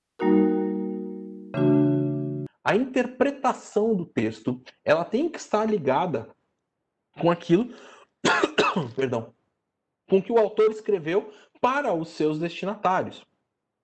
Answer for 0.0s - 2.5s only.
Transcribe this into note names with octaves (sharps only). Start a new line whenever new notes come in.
G3 A#3 D#4 F#4 A#4
C#3 E3 A3 D4 F#4